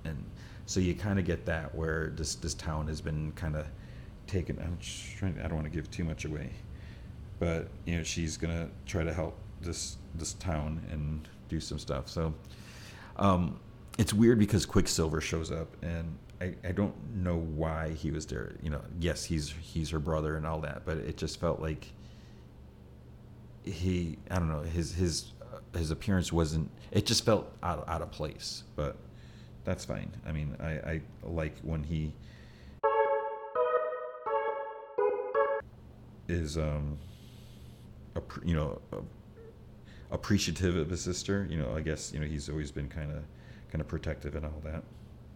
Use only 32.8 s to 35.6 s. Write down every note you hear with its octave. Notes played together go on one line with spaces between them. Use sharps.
A4 C#5
B4 D#5
A4 C#5
G#4 B4
A4 C#5